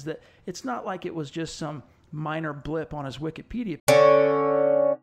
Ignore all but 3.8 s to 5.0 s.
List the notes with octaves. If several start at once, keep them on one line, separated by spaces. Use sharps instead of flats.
D3 C#4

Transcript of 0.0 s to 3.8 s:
that it's not like it was just some minor blip on his Wikipedia